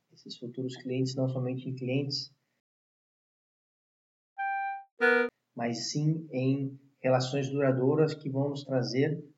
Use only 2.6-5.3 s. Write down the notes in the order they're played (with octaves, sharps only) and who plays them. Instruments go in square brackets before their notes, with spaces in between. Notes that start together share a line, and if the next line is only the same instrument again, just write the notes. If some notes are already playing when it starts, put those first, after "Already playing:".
[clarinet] G5
[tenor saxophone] B3 [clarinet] A#4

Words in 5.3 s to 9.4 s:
mas sim em relações duradouras que vão nos trazer